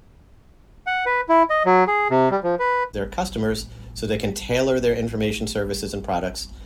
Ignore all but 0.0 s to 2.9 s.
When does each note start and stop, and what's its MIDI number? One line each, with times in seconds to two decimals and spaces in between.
0.87 1.05 78
1.06 1.21 71
1.29 1.43 64
1.50 1.63 75
1.65 1.84 54
1.87 2.08 68
2.10 2.29 48
2.31 2.40 55
2.43 2.55 53
2.59 2.83 71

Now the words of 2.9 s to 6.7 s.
their customers so they can tailor their information services and products